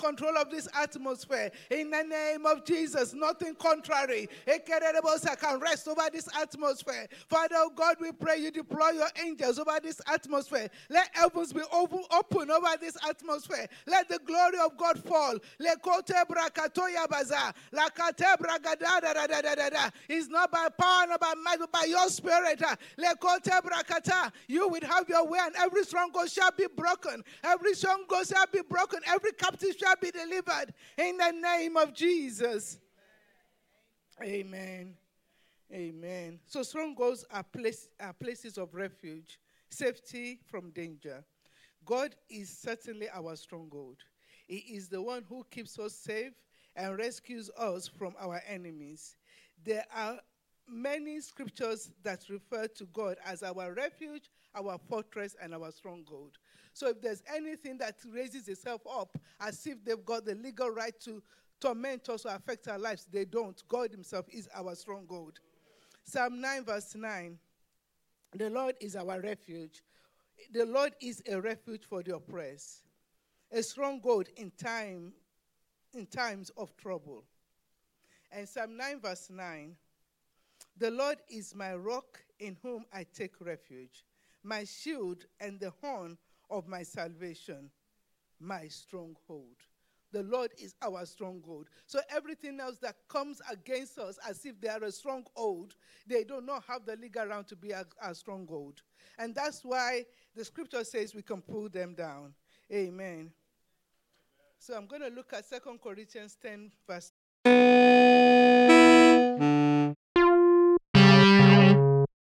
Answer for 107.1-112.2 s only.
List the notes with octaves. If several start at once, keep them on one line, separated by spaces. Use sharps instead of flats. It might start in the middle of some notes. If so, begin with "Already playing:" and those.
B3
E4
D3
F4
C#3 G3
C#3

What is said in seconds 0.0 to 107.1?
control of this atmosphere. In the name of Jesus, nothing contrary can rest over this atmosphere. Father oh God, we pray you deploy your angels over this atmosphere. Let heavens be open, open over this atmosphere. Let the glory of God fall. It's not by power, not by might, but by your spirit. You will have your way and every stronghold shall be broken. Every stronghold shall be broken. Every captive shall be delivered in the name of Jesus. Amen. Amen. So strongholds are, place, are places of refuge, safety from danger. God is certainly our stronghold. He is the one who keeps us safe and rescues us from our enemies. There are many scriptures that refer to God as our refuge, our fortress, and our stronghold. So if there's anything that raises itself up as if they've got the legal right to torment us or affect our lives, they don't. God Himself is our stronghold. Psalm 9, verse 9 The Lord is our refuge. The Lord is a refuge for the oppressed, a stronghold in time in times of trouble. And Psalm 9, verse 9 the Lord is my rock in whom I take refuge, my shield and the horn of my salvation, my stronghold. The Lord is our stronghold. So everything else that comes against us as if they are a stronghold, they do not have the legal ground to be a, stronghold. And that's why the scripture says we can pull them down. Amen. So I'm going to look at 2 Corinthians 10, verse